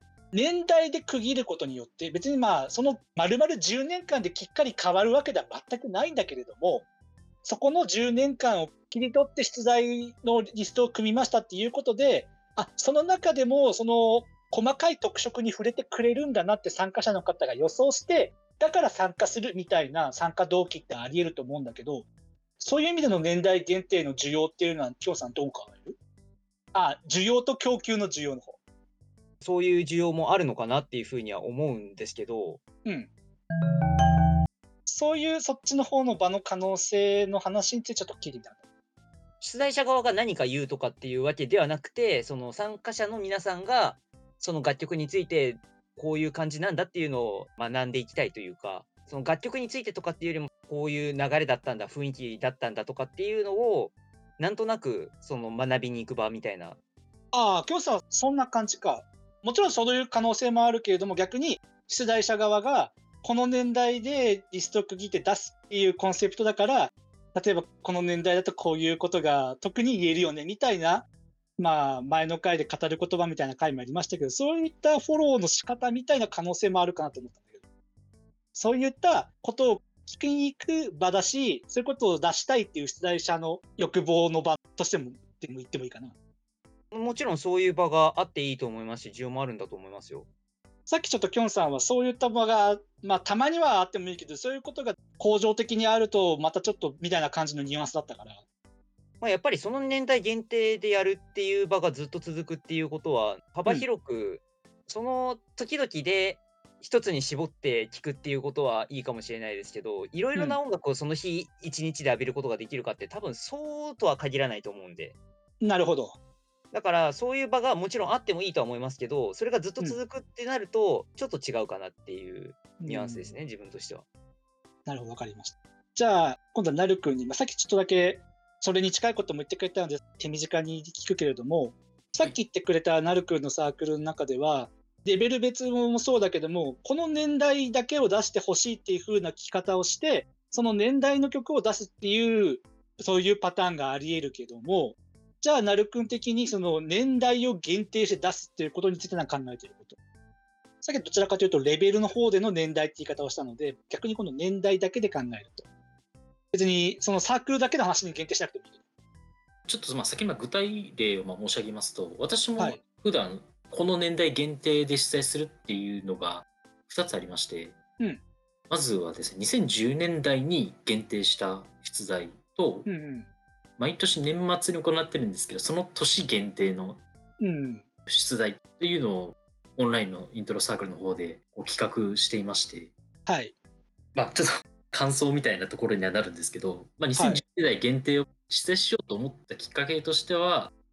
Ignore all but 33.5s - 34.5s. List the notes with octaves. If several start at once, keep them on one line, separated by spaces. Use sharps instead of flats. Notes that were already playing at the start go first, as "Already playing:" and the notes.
Already playing: E3
C#3
D#2
E3 G5
D#2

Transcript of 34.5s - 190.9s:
そういうそっちの方の場の可能性の話についてちょっと聞いてみた。出題者側が何か言うとかっていうわけではなくて、その参加者の皆さんが、その楽曲についてこういう感じなんだっていうのを学んでいきたいというか、その楽曲についてとかっていうよりも、こういう流れだったんだ、雰囲気だったんだとかっていうのを、なんとなくその学びに行く場みたいな。ああ、今日さんそんな感じか。もちろんそういう可能性もあるけれども、逆に出題者側が、この年代でリスト区切って出すっていうコンセプトだから、例えばこの年代だとこういうことが特に言えるよね、みたいな、まあ、前の回で語る言葉みたいな回もありましたけど、そういったフォローの仕方みたいな可能性もあるかなと思ったんだけど、そういったことを聞きに行く場だし、そういうことを出したいっていう出題者の欲望の場としても、でも言ってもいいかな。もちろんそういう場があっていいと思いますし、需要もあるんだと思いますよ。さっきちょっときょんさんはそういった場が、まあたまにはあってもいいけど、そういうことが恒常的にあると、またちょっとみたいな感じのニュアンスだったから。まあ、やっぱりその年代限定でやるっていう場がずっと続くっていうことは、幅広く、その時々で一つに絞って聞くっていうことはいいかもしれないですけど、いろいろな音楽をその日一日で浴びることができるかって多分そうとは限らないと思うんで。なるほど。だからそういう場がもちろんあってもいいとは思いますけど、それがずっと続くってなると、ちょっと違うかなっていうニュアンスですね、自分としては。なるほど、わかりました。じゃあ、今度はなるくんに、まあ、さっきちょっとだけ、それに近いことも言ってくれたので、手短に聞くけれども、さっき言ってくれたなるくんのサークルの中では、レベル別もそうだけども、この年代だけを出してほしいっていう風な聞き方をして、その年代の曲を出すっていう、そういうパターンがあり得るけども、じゃあ、なるくん的にその年代を限定して出すっていうことについて何か考えていること。さっきどちらかというと、レベルの方での年代って言い方をしたので、逆にこの年代だけで考えると。別に、そのサークルだけの話に限定しなくてもいい。ちょっとまあ先に具体例をまあ申し上げますと、私もはい普段この年代限定で出題するっていうのが 2つありまして、うん まずはですね、2010年代に限定した出題と、うんうん。毎年年末に行ってるんですけど、その年限定のうん。出題というのをオンラインのイントロサークルの方で企画していまして、はい。まあちょっと感想みたいなところにはなるんですけど、まあ2010年代限定を出題しようと思ったきっかけとしては、